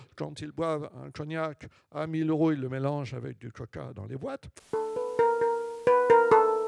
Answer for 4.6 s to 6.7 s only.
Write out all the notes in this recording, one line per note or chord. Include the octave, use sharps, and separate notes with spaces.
A4
B4
A#4
A#4
B4
A#4
A4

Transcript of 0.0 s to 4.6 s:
Quand ils boivent un cognac à 1000 euros, ils le mélangent avec du coca dans les boîtes.